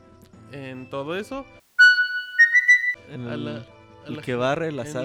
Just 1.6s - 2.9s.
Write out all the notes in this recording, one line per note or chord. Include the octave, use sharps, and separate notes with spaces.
F#6
A#6
B6
B6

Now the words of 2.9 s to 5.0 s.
En A el, la, a el la que barre la en sala.